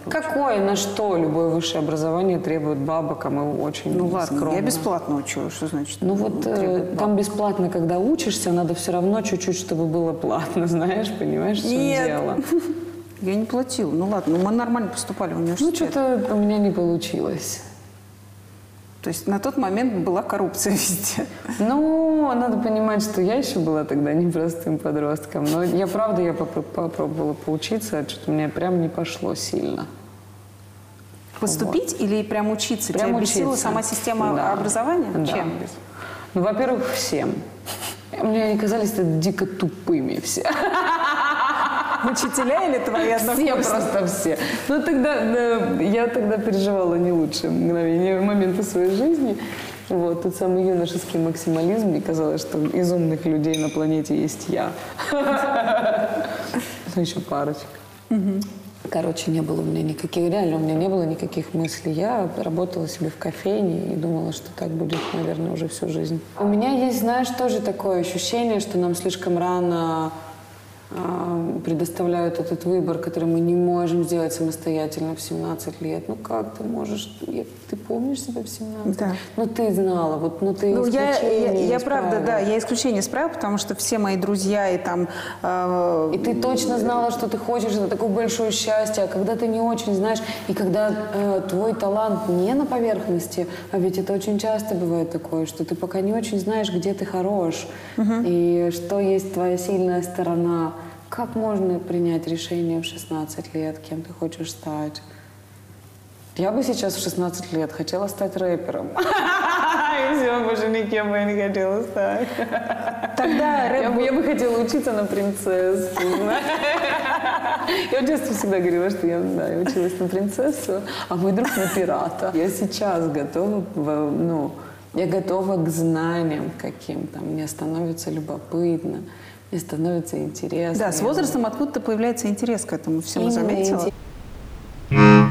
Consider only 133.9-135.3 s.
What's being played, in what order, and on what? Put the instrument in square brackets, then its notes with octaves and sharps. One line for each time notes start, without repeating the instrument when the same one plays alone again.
[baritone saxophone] G#2 [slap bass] C#3